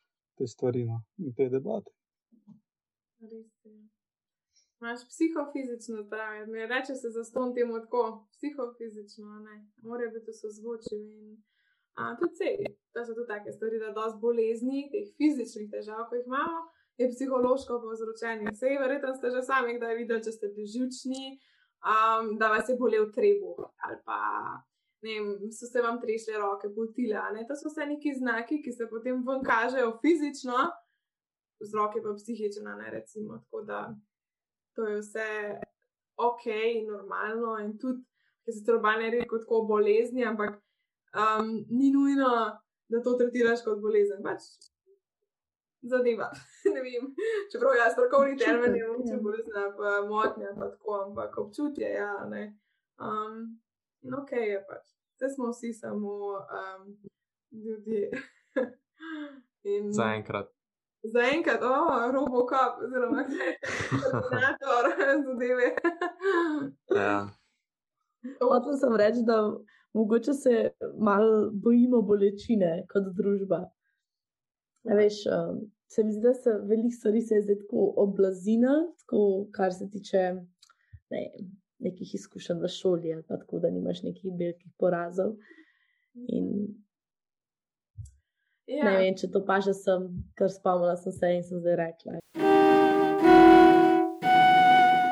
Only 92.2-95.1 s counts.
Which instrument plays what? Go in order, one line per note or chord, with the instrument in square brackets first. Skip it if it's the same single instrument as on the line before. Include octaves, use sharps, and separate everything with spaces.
[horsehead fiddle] D#4 G4
E4 F#4
F#5